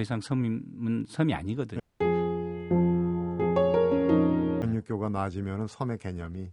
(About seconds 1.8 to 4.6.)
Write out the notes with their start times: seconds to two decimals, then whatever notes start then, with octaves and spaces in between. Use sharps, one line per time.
2.00 F2 F3 G#4
2.70 F2 F3
3.39 F2 F3 G#4
3.56 C#5
3.74 A#4
3.91 C#4
4.08 F2 F3 D#4